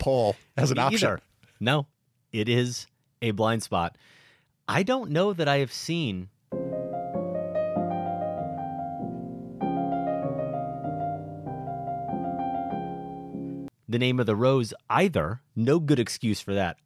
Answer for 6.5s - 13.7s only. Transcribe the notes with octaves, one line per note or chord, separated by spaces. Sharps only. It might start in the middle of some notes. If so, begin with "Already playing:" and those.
C#2 C3 F3 C5
D#5
F5
G2 F3 C#5
D#5
D#5
G2 F3 F5
G5
F5
D#5
F2 D#3 F5
G5
F5
C2 A#2 F3
C#2 C#3 F3 G5
F5
F5
D#5
C2 C3 D#3 C#5
D#5
F5
G2 D#3 F5
F5
F5
C2 C3 D#3 G5
F5
F5
F2 C#3 F3 G5
F5
G5
F5
C#2 C#3 F3 G5
C#2 C#3 F3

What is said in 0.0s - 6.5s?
poll as an Me option. either. No, it is a blind spot. I don't know that I have seen